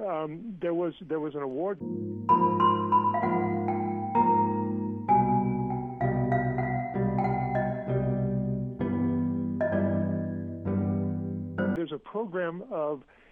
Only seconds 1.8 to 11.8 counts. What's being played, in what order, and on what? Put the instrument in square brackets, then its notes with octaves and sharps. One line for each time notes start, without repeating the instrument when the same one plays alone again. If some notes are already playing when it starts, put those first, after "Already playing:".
Already playing: [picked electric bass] G#2 F3 A#3
[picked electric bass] G#2 F3 A#3 [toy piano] B5
[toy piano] C6
B5
F5
[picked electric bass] G#2 F3 A#3 [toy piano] F#5
[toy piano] G5
[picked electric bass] G#2 F3 A#3 [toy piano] A#5
[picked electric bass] C2 B2 G3 [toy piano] G#5
[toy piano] G5
[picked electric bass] C2 B2 G3 [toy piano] F5
[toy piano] F5
F#5
F5
[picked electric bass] C2 B2 G3
[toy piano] G5
F#5
D#5
[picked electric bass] C2 B2 G3
G2 E3 G3 B3
[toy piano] D#5
[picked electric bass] G2 E3 G3 B3 [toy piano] D5
[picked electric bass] G2 E3 G3 B3
[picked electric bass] E3 G3 B3 [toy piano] C5